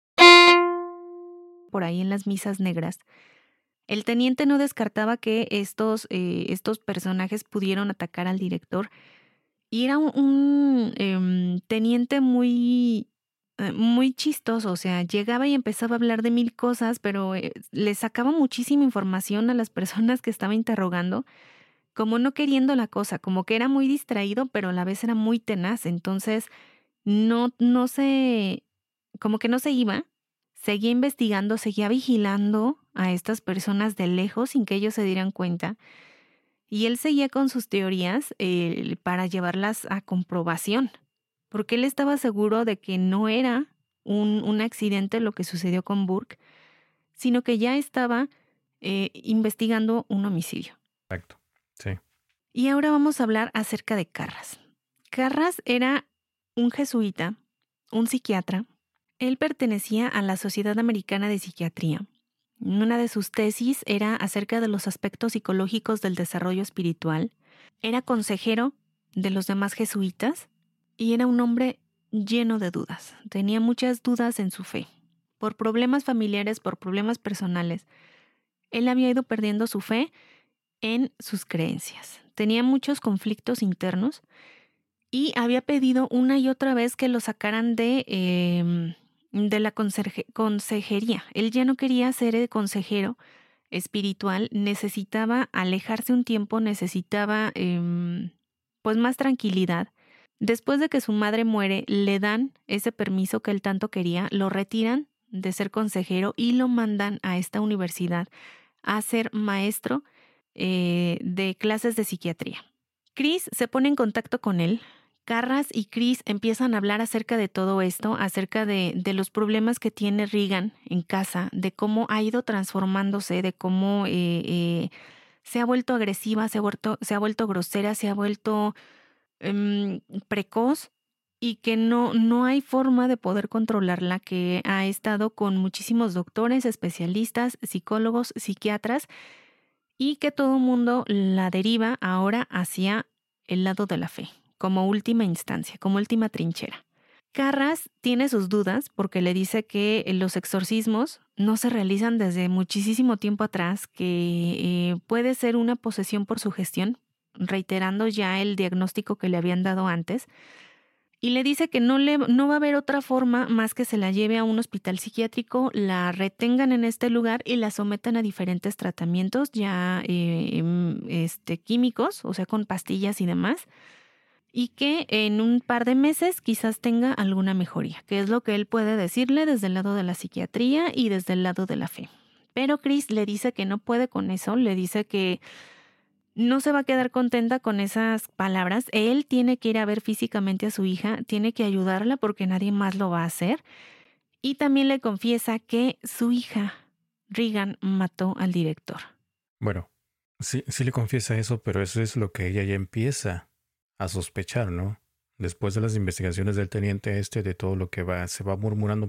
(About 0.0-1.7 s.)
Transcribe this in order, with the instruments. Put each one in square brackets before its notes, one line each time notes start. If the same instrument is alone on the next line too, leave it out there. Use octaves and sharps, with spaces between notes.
[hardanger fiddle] F4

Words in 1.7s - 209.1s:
por ahí en las misas negras. El teniente no descartaba que estos, eh, estos personajes pudieron atacar al director. Y era un, em, teniente muy, muy chistoso, o sea, llegaba y empezaba a hablar de mil cosas, pero eh, le sacaba muchísima información a las personas que estaba interrogando como no queriendo la cosa, como que era muy distraído, pero a la vez era muy tenaz. Entonces, no, no se, como que no se iba, seguía investigando, seguía vigilando a estas personas de lejos sin que ellos se dieran cuenta. Y él seguía con sus teorías eh, para llevarlas a comprobación, porque él estaba seguro de que no era un, un accidente lo que sucedió con Burke, sino que ya estaba eh, investigando un homicidio. Exacto. Sí. Y ahora vamos a hablar acerca de Carras. Carras era un jesuita, un psiquiatra. Él pertenecía a la Sociedad Americana de Psiquiatría. Una de sus tesis era acerca de los aspectos psicológicos del desarrollo espiritual. Era consejero de los demás jesuitas y era un hombre lleno de dudas. Tenía muchas dudas en su fe. Por problemas familiares, por problemas personales, él había ido perdiendo su fe en sus creencias. Tenía muchos conflictos internos y había pedido una y otra vez que lo sacaran de, em, de la consejería. Él ya no quería ser el consejero espiritual, necesitaba alejarse un tiempo, necesitaba em, pues más tranquilidad. Después de que su madre muere, le dan ese permiso que él tanto quería, lo retiran de ser consejero y lo mandan a esta universidad a ser maestro eh, de clases de psiquiatría. Chris se pone en contacto con él. Carras y Chris empiezan a hablar acerca de todo esto, acerca de, de los problemas que tiene Regan en casa, de cómo ha ido transformándose, de cómo eh, eh, se ha vuelto agresiva, se ha vuelto, se ha vuelto grosera, se ha vuelto em, precoz y que no, no hay forma de poder controlarla, que ha estado con muchísimos doctores, especialistas, psicólogos, psiquiatras y que todo mundo la deriva ahora hacia el lado de la fe, como última instancia, como última trinchera. Carras tiene sus dudas porque le dice que los exorcismos no se realizan desde muchísimo tiempo atrás, que eh, puede ser una posesión por sugestión, reiterando ya el diagnóstico que le habían dado antes, y le dice que no, le, no va a haber otra forma más que se la lleve a un hospital psiquiátrico, la retengan en este lugar y la sometan a diferentes tratamientos ya eh, em, este, químicos, o sea, con pastillas y demás, y que en un par de meses quizás tenga alguna mejoría, que es lo que él puede decirle desde el lado de la psiquiatría y desde el lado de la fe. Pero Chris le dice que no puede con eso, le dice que no se va a quedar contenta con esas palabras. Él tiene que ir a ver físicamente a su hija, tiene que ayudarla porque nadie más lo va a hacer. Y también le confiesa que su hija, Regan, mató al director. Bueno, sí, sí le confiesa eso, pero eso es lo que ella ya empieza a sospechar, ¿no? Después de las investigaciones del teniente este, de todo lo que va, se va murmurando